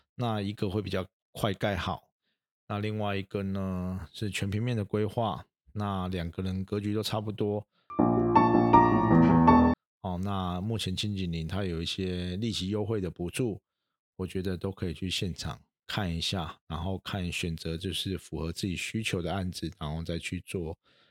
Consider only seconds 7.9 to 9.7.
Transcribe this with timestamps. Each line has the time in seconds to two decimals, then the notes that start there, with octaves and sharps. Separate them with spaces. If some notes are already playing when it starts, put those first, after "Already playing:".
Already playing: D6
7.99 A#1
8.17 F3
8.36 A#1 A5 C#6
8.54 A#1
8.73 A#1 A#5 D6
8.92 A2
9.11 E2
9.29 E2
9.47 E1 A5 C#6